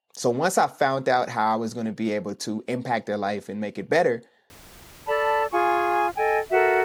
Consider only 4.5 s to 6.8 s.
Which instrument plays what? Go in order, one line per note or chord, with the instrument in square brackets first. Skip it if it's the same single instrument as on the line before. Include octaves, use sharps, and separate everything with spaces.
[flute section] A4 D5 A5 B5
F4 G#4 G#5 C#6
A4 D#5 G5 G#5
F#4 A4 A#4 E5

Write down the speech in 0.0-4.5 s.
so once I found out how I was going to be able to impact their life and make it better,